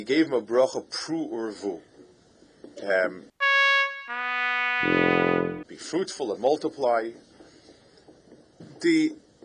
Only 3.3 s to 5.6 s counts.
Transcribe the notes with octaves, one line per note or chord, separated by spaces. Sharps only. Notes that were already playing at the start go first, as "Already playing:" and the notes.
C#5
B3
F1